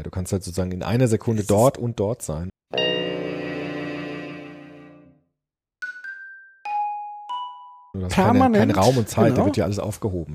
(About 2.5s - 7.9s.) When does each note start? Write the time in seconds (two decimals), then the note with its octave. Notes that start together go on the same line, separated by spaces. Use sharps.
2.74 B1 F2 D3 F3 A#5
5.82 F#6
6.04 G6
6.65 G#5
7.29 B5